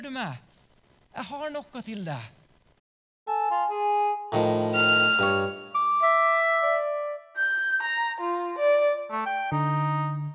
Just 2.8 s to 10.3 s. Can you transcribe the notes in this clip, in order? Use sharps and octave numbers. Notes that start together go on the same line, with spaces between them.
A4 G#5
F4
G#4
A2 D#3 F3
F6
G2 C#5
D6
E5
D5
G6
A#5
F4
D5
A3
G5
D3 D#4